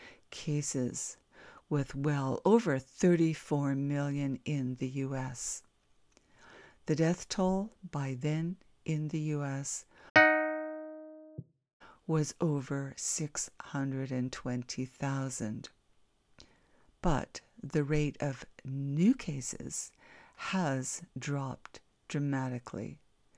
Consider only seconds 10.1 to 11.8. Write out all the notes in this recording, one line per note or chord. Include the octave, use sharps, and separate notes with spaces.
D#4 F#5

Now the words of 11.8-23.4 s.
was over 620,000 but the rate of new cases has dropped dramatically